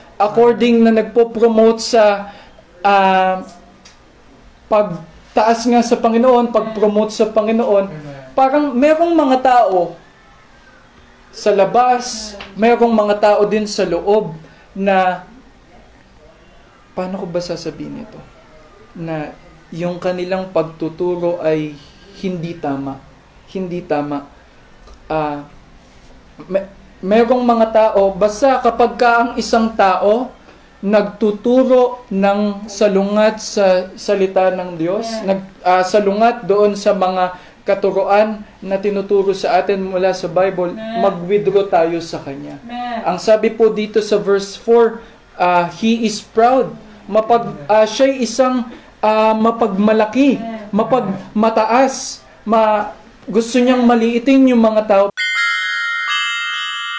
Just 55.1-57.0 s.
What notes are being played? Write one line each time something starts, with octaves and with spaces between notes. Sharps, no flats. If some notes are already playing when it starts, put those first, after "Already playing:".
F#6 A#6 C7 G7
E6 F6 G#6 A#6
G#6
D6 D#6 G#6 E7 F#7 G7
F#6 F#7 G7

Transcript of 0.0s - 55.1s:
according na nagpo-promote sa uh, pagtaas nga sa Panginoon pag-promote sa Panginoon parang merong mga tao sa labas, mayroong mga tao din sa loob na paano ko ba sasabihin ito? Na yung kanilang pagtuturo ay hindi tama. Hindi tama. Ah, uh, may, mayroong mga tao, basta kapag ka ang isang tao nagtuturo ng salungat sa salita ng Diyos, yeah. nag uh, salungat doon sa mga katuroan na tinuturo sa atin mula sa Bible, mag-withdraw tayo sa Kanya. Ang sabi po dito sa verse 4, uh, ah, He is proud. Mapag, uh, siya'y isang uh, mapagmalaki, mapagmataas, ma, gusto niyang maliitin yung mga tao.